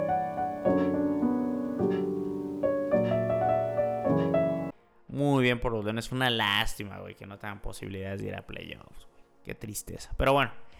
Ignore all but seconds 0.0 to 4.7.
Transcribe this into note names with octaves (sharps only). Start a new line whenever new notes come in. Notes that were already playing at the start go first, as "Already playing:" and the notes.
Already playing: G2 E3 C#5 D5
F#5
F#5
F#2 D3 F#3 C#5
D4
B3
G2 D3 F#3 G4
C#5
A#2 F#3 D5
E5
E5
F#5
E5
D5
F#2 C#3 E3 C#5
E5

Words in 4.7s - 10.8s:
Muy bien por los Leones. Una lástima, güey, que no tengan posibilidades de ir a playoffs, güey. Qué tristeza. Pero bueno.